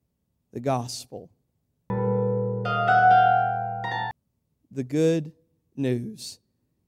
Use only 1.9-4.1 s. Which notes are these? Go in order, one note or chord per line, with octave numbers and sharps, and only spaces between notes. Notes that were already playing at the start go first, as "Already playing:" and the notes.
Already playing: A#2 G3 A4 B4
D#5 F5
E5 F#5
F5 G5
A#5
A5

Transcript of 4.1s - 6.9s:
the good news.